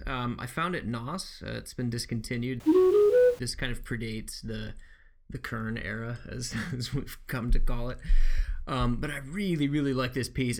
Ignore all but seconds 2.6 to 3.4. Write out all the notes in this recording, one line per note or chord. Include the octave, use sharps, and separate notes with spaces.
D#4
F#4
G#4
B4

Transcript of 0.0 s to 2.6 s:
Um, I found it NOS. Uh, it's been discontinued.